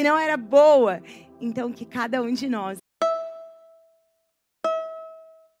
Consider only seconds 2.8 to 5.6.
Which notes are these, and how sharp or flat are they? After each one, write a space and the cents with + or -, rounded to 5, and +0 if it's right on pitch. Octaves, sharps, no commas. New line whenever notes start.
E5 -10
E5 -35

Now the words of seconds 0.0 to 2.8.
não era boa. Então, que cada um de nós